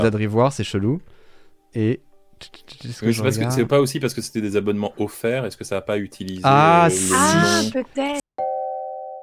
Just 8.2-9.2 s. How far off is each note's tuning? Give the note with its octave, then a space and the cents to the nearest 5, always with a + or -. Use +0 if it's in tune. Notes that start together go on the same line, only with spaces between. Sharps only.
C5 +15 D#5 -45 G5 -40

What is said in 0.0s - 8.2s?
d'Adrivoire, c'est chelou. Et. Oui, je que regarde c'est pas aussi parce que c'était des abonnements offerts. Est-ce que ça a pas utilisé Ah, le si. Ah, peut-être.